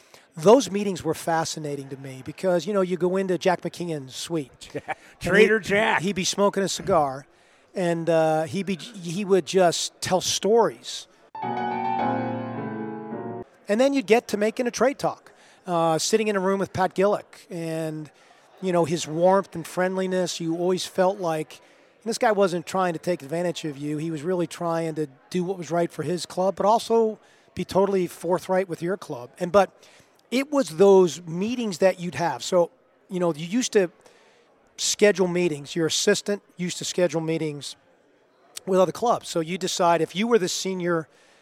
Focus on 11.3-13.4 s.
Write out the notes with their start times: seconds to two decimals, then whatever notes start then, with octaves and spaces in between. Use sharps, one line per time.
11.35 A5
11.42 B2 F#3 A#3 F#5 G#5
11.57 F#5 G#5
11.71 G5 A5
11.84 G5 A5
11.98 A#2 G3 C4 E4 F#5 G#5
12.55 C#3 E3 A3
13.11 A#2 F#3 A#3 D4